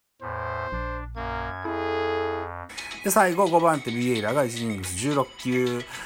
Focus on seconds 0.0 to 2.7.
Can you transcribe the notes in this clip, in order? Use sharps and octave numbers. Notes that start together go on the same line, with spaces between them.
E2 A2 C5
A#1 D4
F#2 A#3 G#6
F2 E4 G#4 A4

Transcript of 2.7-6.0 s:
で、最後5番手ビエイラが1イニングス16球、